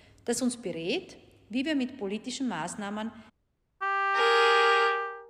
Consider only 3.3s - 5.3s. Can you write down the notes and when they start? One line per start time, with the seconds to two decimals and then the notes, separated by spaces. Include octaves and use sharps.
3.82 G4
4.15 G#4 A#4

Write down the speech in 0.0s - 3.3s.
das uns berät, wie wir mit politischen Maßnahmen